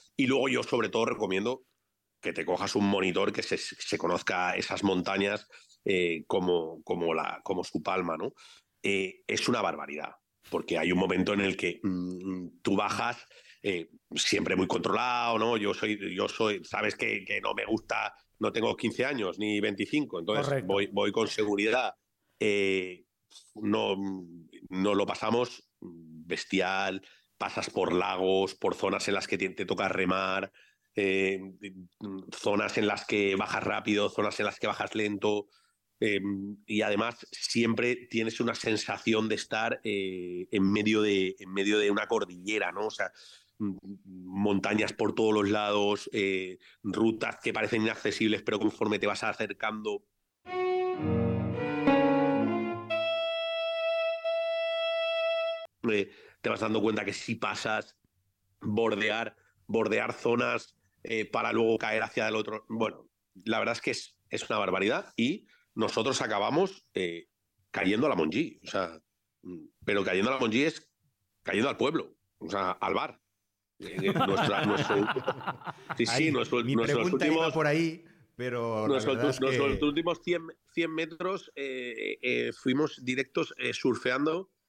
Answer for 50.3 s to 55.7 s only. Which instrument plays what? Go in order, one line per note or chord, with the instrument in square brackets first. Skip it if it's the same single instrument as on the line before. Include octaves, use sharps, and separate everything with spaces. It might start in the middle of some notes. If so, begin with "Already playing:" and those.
[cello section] F#4
F#2 A#2 D#3
D3 A#4 B4
[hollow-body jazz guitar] C#4
[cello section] A2 F4
[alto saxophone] E5
E5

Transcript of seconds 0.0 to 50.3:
Y luego yo sobre todo recomiendo que te cojas un monitor que se, se conozca esas montañas eh, como, como, la, como su palma, ¿no? Eh, es una barbaridad, porque hay un momento en el que mm, tú bajas eh, siempre muy controlado, ¿no? Yo soy, yo soy, sabes que, que, no me gusta, no tengo 15 años ni 25, entonces voy, voy con seguridad. Eh, no, no lo pasamos bestial, pasas por lagos, por zonas en las que te, toca remar, eh, zonas en las que bajas rápido, zonas en las que bajas lento. y además siempre tienes una sensación de estar en, medio de, en medio de una cordillera, ¿no? O sea, montañas por todos los lados, eh, rutas que parecen inaccesibles, pero conforme te vas acercando,